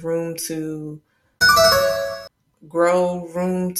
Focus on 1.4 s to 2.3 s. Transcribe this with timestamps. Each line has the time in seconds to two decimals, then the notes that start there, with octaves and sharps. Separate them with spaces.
1.41 F#5
1.49 D6
1.56 E5
1.64 F#5
1.72 C#5